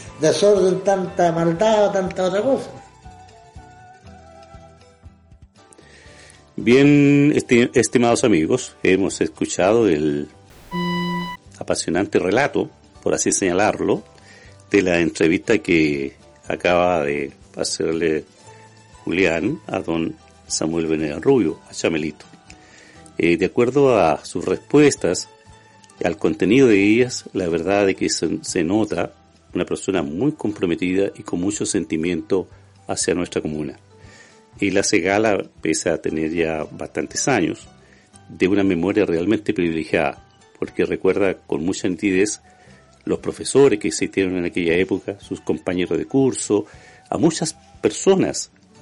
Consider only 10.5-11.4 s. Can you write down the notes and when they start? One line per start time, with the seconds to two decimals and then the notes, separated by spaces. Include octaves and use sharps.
10.73 F3 B5